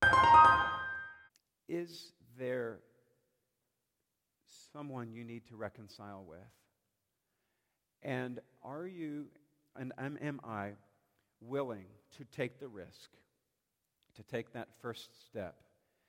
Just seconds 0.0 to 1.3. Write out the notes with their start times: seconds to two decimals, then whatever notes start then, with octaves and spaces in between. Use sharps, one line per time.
0.02 G6
0.13 C6
0.24 A#5
0.34 D#6
0.45 G6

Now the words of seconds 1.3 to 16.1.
is there someone you need to reconcile with? And are you, and am, I, willing to take the risk, to take that first step,